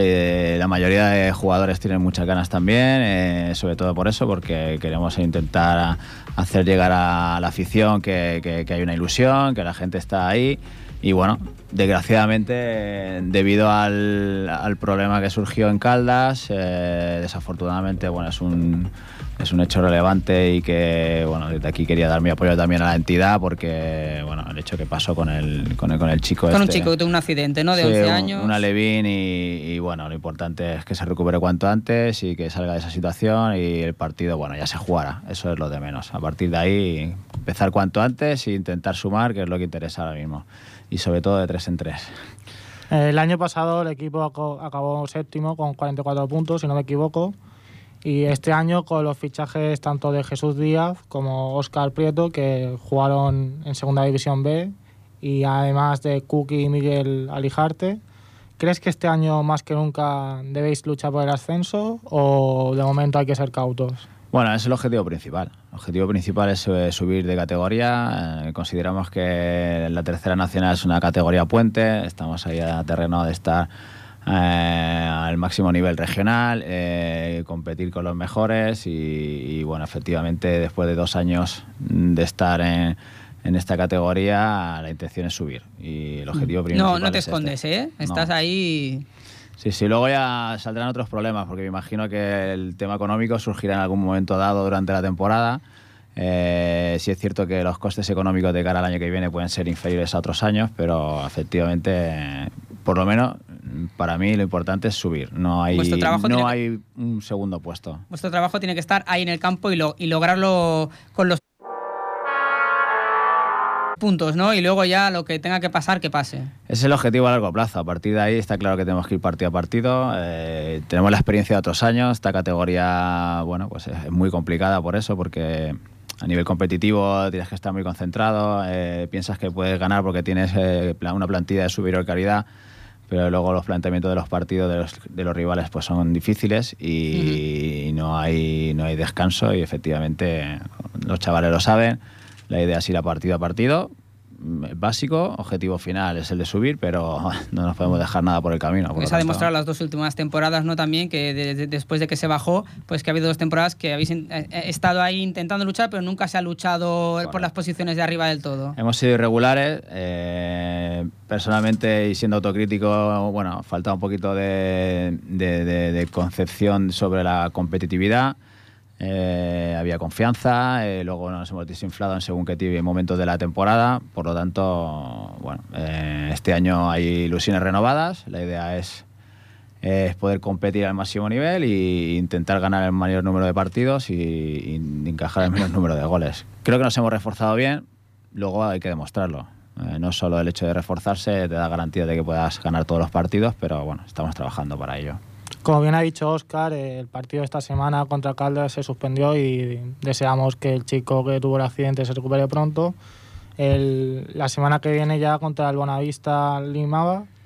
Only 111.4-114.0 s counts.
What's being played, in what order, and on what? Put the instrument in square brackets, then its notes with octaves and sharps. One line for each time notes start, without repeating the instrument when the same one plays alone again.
[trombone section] B1 A#2 G3
A#2 F3 A3 C#4
A#1 A2 E3 A3
C3 F3 G#3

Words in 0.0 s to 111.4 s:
eh, la mayoría de jugadores tienen muchas ganas también, eh, sobre todo por eso, porque queremos intentar hacer llegar a la afición que, hay una ilusión, que la gente está ahí. Y bueno, desgraciadamente, debido al, al problema que surgió en Caldas, eh, desafortunadamente, bueno, es un, es un hecho relevante y que, bueno, desde aquí quería dar mi apoyo también a la entidad porque, bueno, el hecho que pasó con el, con el, con el chico Con un este- chico que tuvo un accidente, ¿no? De Sí, 11 un- años. Una Levín y, y, bueno, lo importante es que se recupere cuanto antes y que salga de esa situación y el partido, bueno, ya se jugará. Eso es lo de menos. A partir de ahí, empezar cuanto antes e intentar sumar, que es lo que interesa ahora mismo. Y sobre todo de tres en tres. El año pasado el equipo aco- acabó séptimo con 44 puntos, si no me equivoco. Y este año con los fichajes tanto de Jesús Díaz como Óscar Prieto, que jugaron en Segunda División B, y además de Cookie y Miguel Alijarte, ¿crees que este año más que nunca debéis luchar por el ascenso o de momento hay que ser cautos? Bueno, es el objetivo principal. El objetivo principal es eh, subir de categoría. Eh, consideramos que la tercera nacional es una categoría puente. Estamos ahí a terreno de estar eh, al máximo nivel regional, eh, competir con los mejores y, y, bueno, efectivamente después de dos años de estar en, en esta categoría, la intención es subir y el objetivo principal No, no te es este. escondes, ¿eh? Estás No. ahí... Sí, sí, luego ya saldrán otros problemas, porque me imagino que el tema económico surgirá en algún momento dado durante la temporada. Eh, sí es cierto que los costes económicos de cara al año que viene pueden ser inferiores a otros años, pero efectivamente, por lo menos para mí lo importante es subir. No hay, no que- hay un segundo puesto. Vuestro trabajo tiene que estar ahí en el campo y, lo- y lograrlo con los